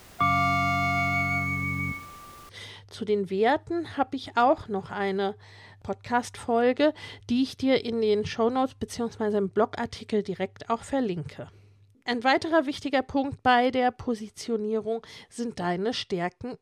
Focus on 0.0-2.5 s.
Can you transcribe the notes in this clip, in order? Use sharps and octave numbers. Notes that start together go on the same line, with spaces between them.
F#2 C#3 F5 D6 C#7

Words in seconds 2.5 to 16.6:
Zu den Werten habe ich auch noch eine Podcast-Folge, die ich dir in den Shownotes bzw. im Blogartikel direkt auch verlinke. Ein weiterer wichtiger Punkt bei der Positionierung sind deine Stärken